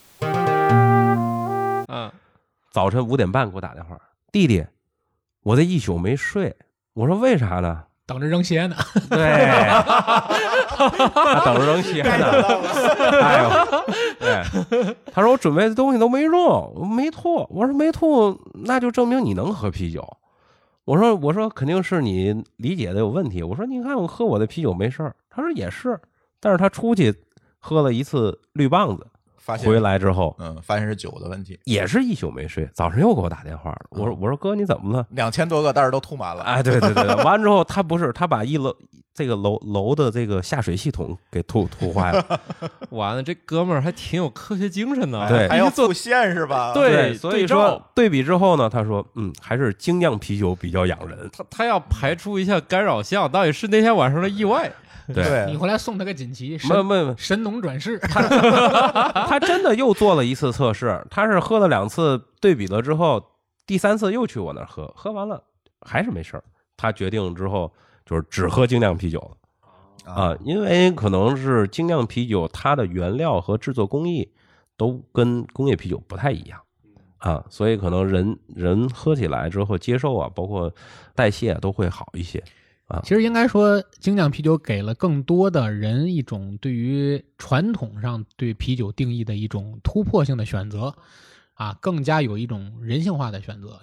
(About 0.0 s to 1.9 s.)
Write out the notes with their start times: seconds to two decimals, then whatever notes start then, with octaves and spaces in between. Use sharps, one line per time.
0.22 D#3 G4
0.34 F3
0.47 D#3
0.69 A#2
1.15 F4
1.47 G4